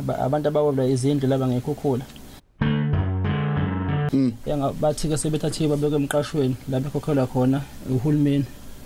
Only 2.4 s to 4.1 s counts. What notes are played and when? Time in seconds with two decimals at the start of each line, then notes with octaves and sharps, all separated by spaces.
2.61 D3 A3
2.93 F#2
3.24 D3 G#3
3.56 F#2
3.88 D3